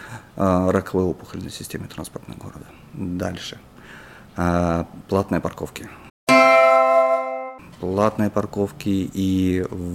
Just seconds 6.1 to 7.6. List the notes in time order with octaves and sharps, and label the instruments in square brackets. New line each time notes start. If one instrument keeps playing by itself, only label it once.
[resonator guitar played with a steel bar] C4 [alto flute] E5